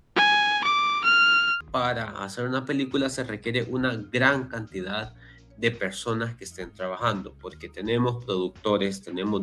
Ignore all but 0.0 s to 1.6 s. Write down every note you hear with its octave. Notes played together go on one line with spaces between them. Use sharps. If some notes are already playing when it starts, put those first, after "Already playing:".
G#5
D6
F6